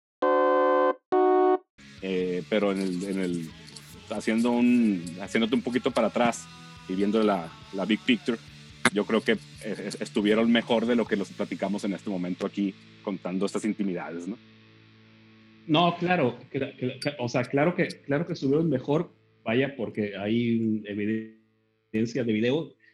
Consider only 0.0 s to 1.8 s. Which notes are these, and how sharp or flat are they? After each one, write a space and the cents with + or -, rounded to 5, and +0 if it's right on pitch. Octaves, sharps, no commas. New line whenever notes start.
D4 +0 F#4 +0 C5 -25
D#4 -20 F#4 +0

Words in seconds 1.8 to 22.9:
Eh, pero en el, en el, haciendo un, haciéndote un poquito para atrás y viendo la, la big picture, yo creo que estuvieron mejor de lo que los platicamos en este momento aquí contando estas intimidades, ¿no? No, claro, o sea, claro que, claro que estuvieron mejor, vaya, porque hay evidencia de video